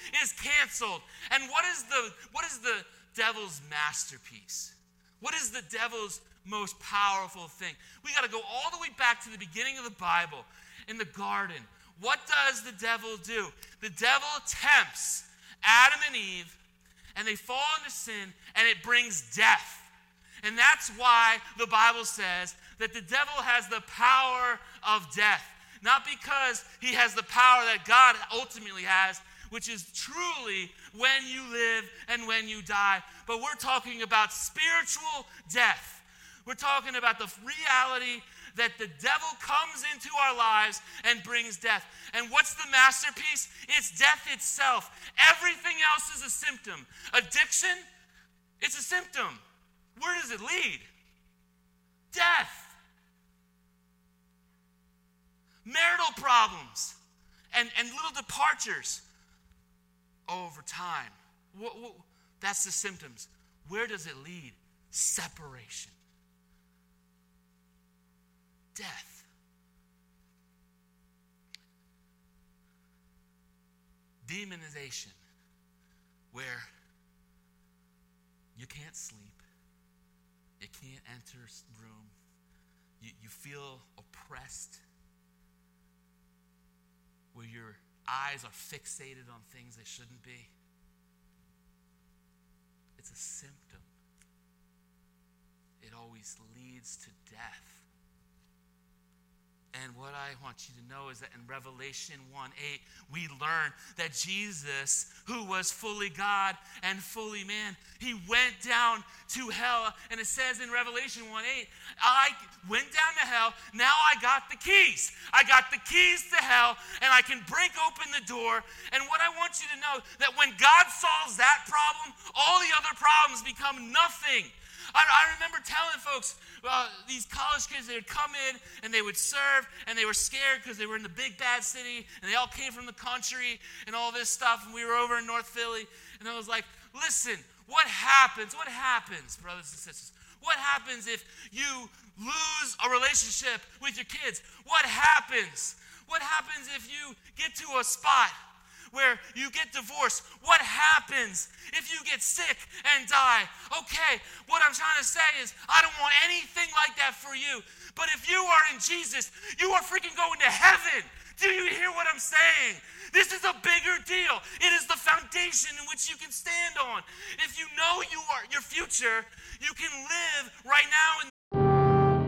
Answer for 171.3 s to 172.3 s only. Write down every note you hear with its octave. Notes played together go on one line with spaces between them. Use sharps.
F1 A2 C#3 G4
F2 A2